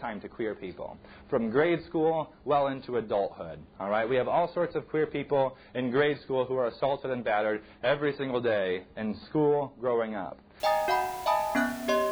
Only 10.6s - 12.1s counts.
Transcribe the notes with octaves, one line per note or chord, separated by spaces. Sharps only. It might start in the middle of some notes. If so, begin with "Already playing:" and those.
D#5 G5 G#5 A#5 D#6 A6
F#4 F5 F#5 B5
D#5 E5 G#5 A5 B5 D#6
B3 C#4 E5 F#6
G4 C#5 D#5 C6